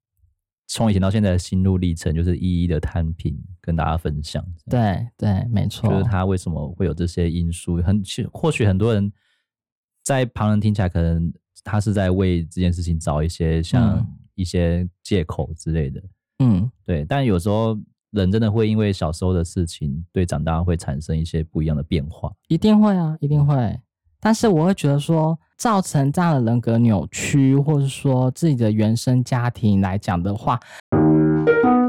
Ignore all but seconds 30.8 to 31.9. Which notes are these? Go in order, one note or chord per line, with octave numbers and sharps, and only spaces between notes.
D#2
A#4
B3